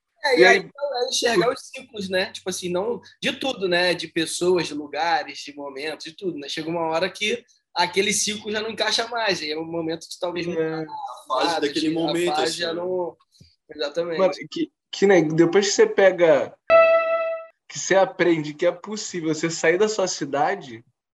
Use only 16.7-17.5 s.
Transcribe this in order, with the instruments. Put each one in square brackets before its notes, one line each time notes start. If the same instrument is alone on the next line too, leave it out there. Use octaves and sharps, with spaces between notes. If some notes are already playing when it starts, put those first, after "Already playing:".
Already playing: [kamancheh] E5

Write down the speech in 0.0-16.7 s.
é, e, aí, aí é enxergar os ciclos, né? Tipo assim, não de tudo, né? De pessoas, de lugares, de momentos, de tudo, né? Chega uma hora que aquele ciclo já não encaixa mais. E é um momento que talvez não. É, fase daquele momento. Fase assim. já não... Exatamente. Mano, que, que né, depois que você pega,